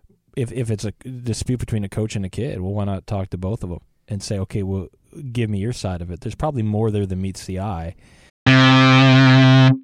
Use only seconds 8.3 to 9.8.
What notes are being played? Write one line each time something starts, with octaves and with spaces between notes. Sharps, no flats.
C3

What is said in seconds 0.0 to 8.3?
if if it's a dispute between a coach and a kid, well, why not talk to both of them and say, okay, well, give me your side of it. There's probably more there than meets the eye,